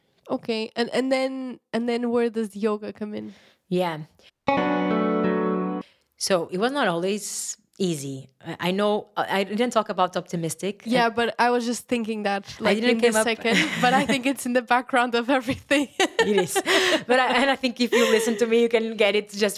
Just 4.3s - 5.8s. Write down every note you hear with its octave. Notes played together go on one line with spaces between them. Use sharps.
C#4
F#3 B3 D4
A3
F#3